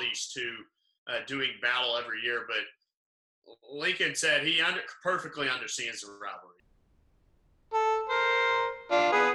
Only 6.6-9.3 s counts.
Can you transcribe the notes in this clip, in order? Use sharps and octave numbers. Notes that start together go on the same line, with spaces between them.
A4
A#4 C5
D4 F4
B3 G#4 B4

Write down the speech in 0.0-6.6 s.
these two uh, doing battle every year. But Lincoln said he under, perfectly understands the rivalry.